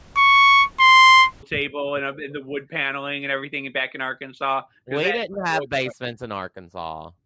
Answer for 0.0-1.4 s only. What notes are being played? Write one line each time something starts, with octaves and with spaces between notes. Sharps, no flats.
C#6
C6